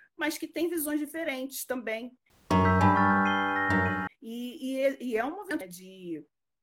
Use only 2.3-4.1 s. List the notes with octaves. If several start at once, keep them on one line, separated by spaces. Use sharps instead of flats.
F#2 C#6
E6 G6 B6
G2 G#5
C#6 F6 A6
G6
C7 D#7 G7
C#6
E6 G6 A#6 D#7
F#2 G6
A#6 D#7 F#7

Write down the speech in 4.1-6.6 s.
E, e, e é um movimento de,